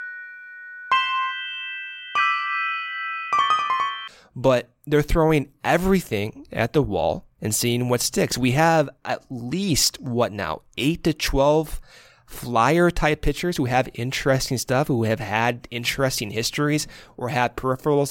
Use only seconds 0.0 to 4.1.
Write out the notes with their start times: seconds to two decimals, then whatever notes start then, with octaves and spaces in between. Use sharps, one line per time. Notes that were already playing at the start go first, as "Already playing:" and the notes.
Already playing: F#6 A#6 D7
0.92 C6 G6 B6 E7 G7
2.15 D6 E6 G6 B6 D#7 F#7
3.33 D6
3.39 C#6 E6 A6 D7 G7
3.50 D#6
3.59 D6
3.70 C6
3.80 C#6